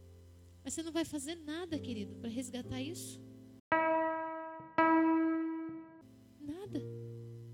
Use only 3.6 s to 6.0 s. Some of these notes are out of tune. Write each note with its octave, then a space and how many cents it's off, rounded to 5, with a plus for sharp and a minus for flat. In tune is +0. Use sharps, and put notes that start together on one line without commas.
E4 -40
E4 -30